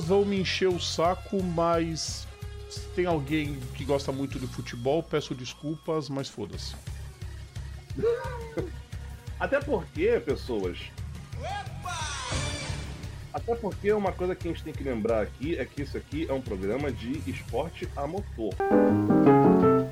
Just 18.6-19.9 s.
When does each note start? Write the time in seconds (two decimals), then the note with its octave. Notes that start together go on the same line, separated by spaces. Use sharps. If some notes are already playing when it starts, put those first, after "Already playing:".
Already playing: G4
18.71 G#3 B3 D4
18.89 G#2
19.08 D#3 G3 C4
19.26 C#3 G#4
19.44 F#3 A3 C#4
19.63 C3 A4